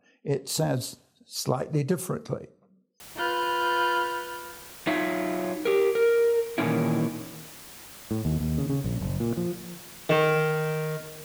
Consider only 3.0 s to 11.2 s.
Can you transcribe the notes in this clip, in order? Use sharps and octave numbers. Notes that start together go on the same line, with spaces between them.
F4 B4 F6 G6
F#3 D#4 F4 C#5 E5
G4 A#4
A#4
A#2 D#3 E3 A#3 C#4 E4
A2
D#2
D#2
C#3
C#3
A#1
F#1
A#2
F3
D#3